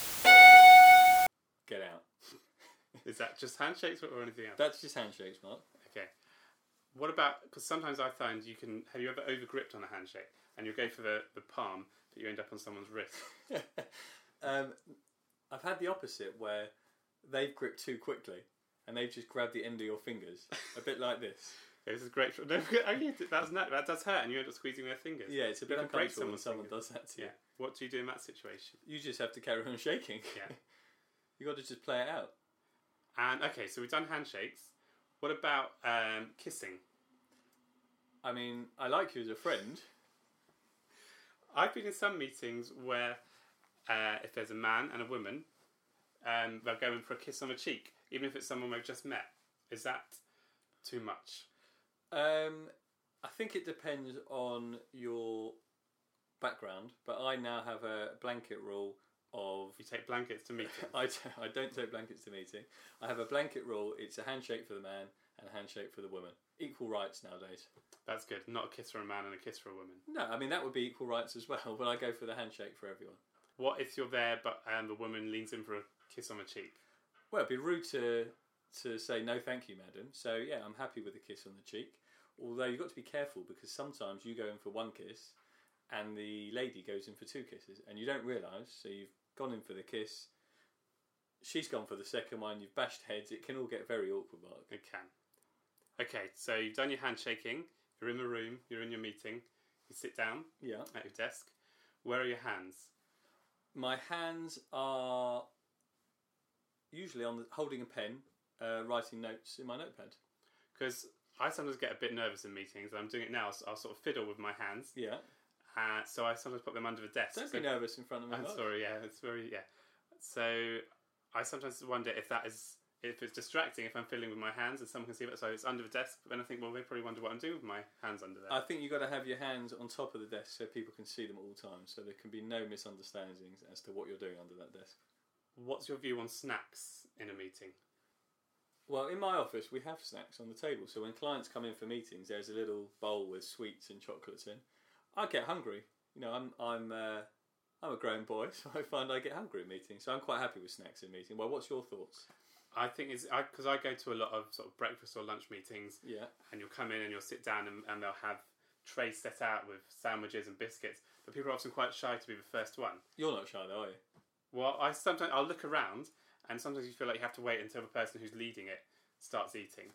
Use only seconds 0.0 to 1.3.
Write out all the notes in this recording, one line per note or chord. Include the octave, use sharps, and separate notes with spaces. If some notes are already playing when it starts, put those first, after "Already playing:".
F#5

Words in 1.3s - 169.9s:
get out. Is that just handshakes or anything else? That's just handshakes, Mark. Okay. What about because sometimes I find you can have you ever over gripped on a handshake and you go for the, the palm but you end up on someone's wrist. um, I've had the opposite where they've gripped too quickly and they've just grabbed the end of your fingers, a bit like this. This is great. No, okay, that's not, that does hurt and you end up squeezing their fingers. Yeah, it's a bit uncomfortable when someone fingers. does that to you. Yeah. What do you do in that situation? You just have to carry on shaking. Yeah. you got to just play it out. And okay, so we've done handshakes. What about um, kissing? I mean, I like you as a friend. I've been in some meetings where uh, if there's a man and a woman, um, they're going for a kiss on the cheek, even if it's someone we've just met. Is that too much? Um, I think it depends on your background, but I now have a blanket rule of You take blankets to meetings. I, t- I don't take blankets to meeting. I have a blanket rule. It's a handshake for the man and a handshake for the woman. Equal rights nowadays. That's good. Not a kiss for a man and a kiss for a woman. No, I mean that would be equal rights as well, but I go for the handshake for everyone. What if you're there, but um, the woman leans in for a kiss on the cheek? Well, it'd be rude to to say no, thank you, madam. So yeah, I'm happy with a kiss on the cheek. Although you've got to be careful because sometimes you go in for one kiss, and the lady goes in for two kisses, and you don't realise. So you've gone in for the kiss. She's gone for the second one. You've bashed heads. It can all get very awkward, Mark. It can. Okay, so you've done your handshaking. You're in the room. You're in your meeting. You sit down Yeah. at your desk. Where are your hands? My hands are usually on the, holding a pen, uh, writing notes in my notepad. Because I sometimes get a bit nervous in meetings. and I'm doing it now. So I'll sort of fiddle with my hands. Yeah. Uh, so I sometimes put them under the desk. Don't So- be nervous in front of me. I'm sorry. Yeah, it's very yeah. So I sometimes wonder if that is if it's distracting if I'm fiddling with my hands and someone can see that. So it's under the desk. But then I think, well, they probably wonder what I'm doing with my hands under there. I think you've got to have your hands on top of the desk so people can see them at all times, so there can be no misunderstandings as to what you're doing under that desk. What's your view on snacks in a meeting? Well, in my office, we have snacks on the table, so when clients come in for meetings, there's a little bowl with sweets and chocolates in. I get hungry. You know, I'm I'm uh, I'm a grown boy, so I find I get hungry in meetings. So I'm quite happy with snacks in meeting. Well, what's your thoughts? I think it's because I, go to a lot of sort of breakfast or lunch meetings, Yeah, and you'll come in and you'll sit down and, and they'll have trays set out with sandwiches and biscuits. But people are often quite shy to be the first one. you're not shy though, are you? Well, I sometimes I'll look around, and sometimes you feel like you have to wait until the person who's leading it starts eating.